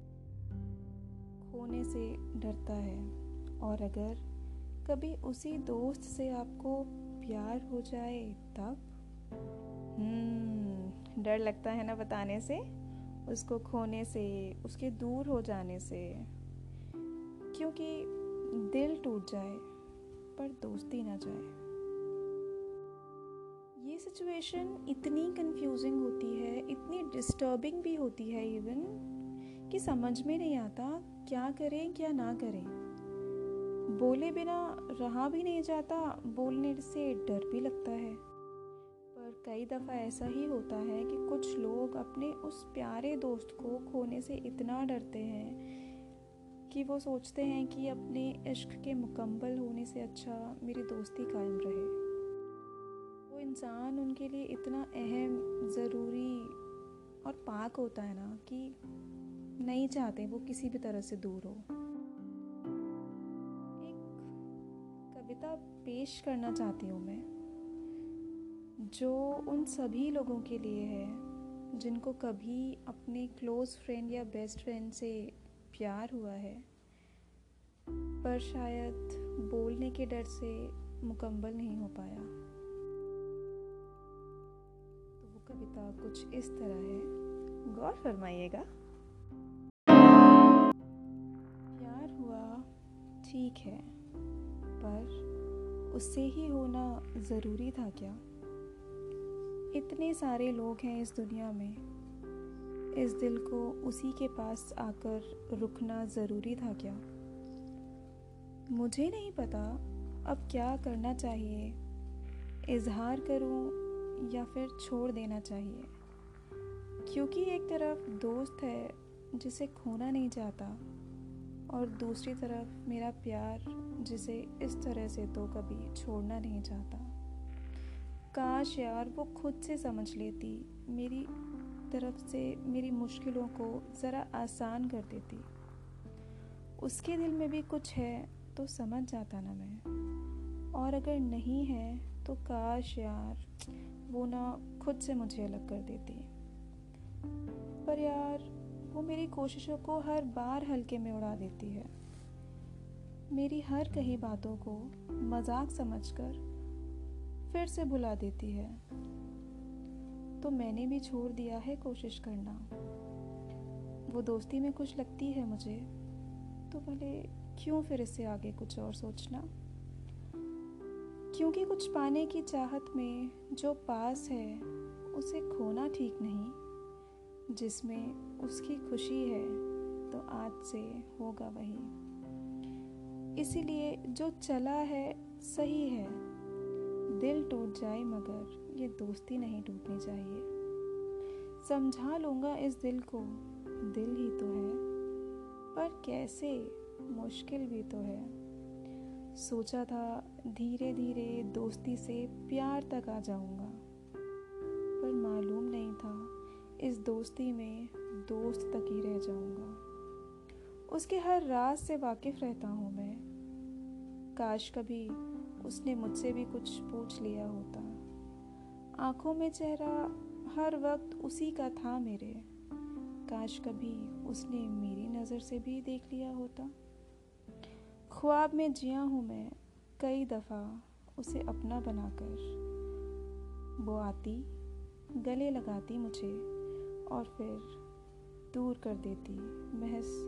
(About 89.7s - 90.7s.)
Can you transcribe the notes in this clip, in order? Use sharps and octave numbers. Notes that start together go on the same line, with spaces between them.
D3 F#3 A3 C4 D#4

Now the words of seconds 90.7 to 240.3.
प्यार हुआ, ठीक है, पर उससे ही होना ज़रूरी था क्या? इतने सारे लोग हैं इस दुनिया में। इस दिल को उसी के पास आकर रुकना ज़रूरी था क्या? मुझे नहीं पता अब क्या करना चाहिए। इजहार करूँ या फिर छोड़ देना चाहिए? क्योंकि एक तरफ़ दोस्त है जिसे खोना नहीं चाहता। और दूसरी तरफ़ मेरा प्यार जिसे इस तरह से तो कभी छोड़ना नहीं चाहता। काश यार, वो खुद से समझ लेती, मेरी तरफ़ से मेरी मुश्किलों को ज़रा आसान कर देती। उसके दिल में भी कुछ है तो समझ जाता ना मैं। और अगर नहीं है तो काश यार, वो ना खुद से मुझे अलग कर देती। पर यार वो मेरी कोशिशों को हर बार हल्के में उड़ा देती है। मेरी हर कही बातों को मज़ाक समझकर फिर से भुला देती है। तो मैंने भी छोड़ दिया है कोशिश करना। वो दोस्ती में कुछ लगती है मुझे। तो भले क्यों फिर इससे आगे कुछ और सोचना? क्योंकि कुछ पाने की चाहत में जो पास है, उसे खोना ठीक नहीं। जिसमें उसकी खुशी है तो आज से होगा वही। इसीलिए जो चला है, सही है। दिल टूट जाए मगर ये दोस्ती नहीं टूटनी चाहिए। समझा लूँगा इस दिल को, दिल ही तो है। पर कैसे? मुश्किल भी तो है। सोचा था धीरे धीरे दोस्ती से प्यार तक आ जाऊँगा। पर मालूम नहीं था इस दोस्ती में दोस्त तक ही रह जाऊँगा। उसके हर राज से वाकिफ रहता हूँ मैं। काश कभी उसने मुझसे भी कुछ पूछ लिया होता। आँखों में चेहरा हर वक्त उसी का था मेरे। काश कभी उसने मेरी नज़र से भी देख लिया होता। ख्वाब में जिया हूँ मैं, कई दफ़ा उसे अपना बनाकर। वो आती, गले लगाती मुझे। और फिर दूर कर देती महज